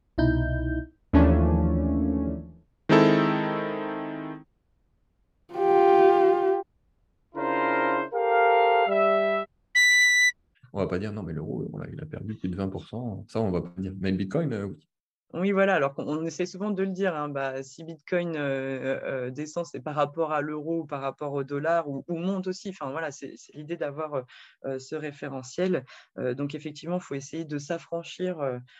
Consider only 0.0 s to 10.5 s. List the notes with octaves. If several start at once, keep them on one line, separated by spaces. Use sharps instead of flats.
C2 B2 D#4 E4 G6
D#2 E3 F3 A3 C#4 D4
D#3 G#3 C4 D#4 E4 A4
F4 G4
C#3 D4 E4 F4 A#4 C5
G4 A4 A#4 C5 F5
G3 E5
B6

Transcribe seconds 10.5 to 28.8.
On ne va pas dire non, mais l'euro, il a perdu plus de 20%. Ça, on ne va pas dire. Mais le Bitcoin, oui. Oui, voilà. Alors on essaie souvent de le dire. Hein, bah, si Bitcoin euh, euh, descend, c'est par rapport à l'euro ou par rapport au dollar ou, monte aussi. Enfin voilà, c'est l'idée d'avoir euh, ce référentiel. donc effectivement, il faut essayer de s'affranchir